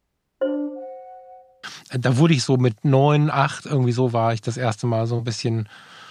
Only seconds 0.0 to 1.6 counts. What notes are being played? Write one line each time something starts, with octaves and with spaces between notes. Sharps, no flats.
D4 C5
F#5